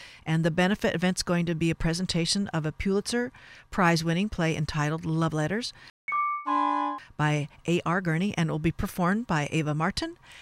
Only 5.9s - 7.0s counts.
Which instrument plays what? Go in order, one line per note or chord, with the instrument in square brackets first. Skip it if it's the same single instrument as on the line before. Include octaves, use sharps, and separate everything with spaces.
[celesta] D6 C#7
[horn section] D4 G#5 B5 [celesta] C6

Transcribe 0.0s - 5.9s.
And the benefit event's going to be a presentation of a Pulitzer Prize winning play entitled Love Letters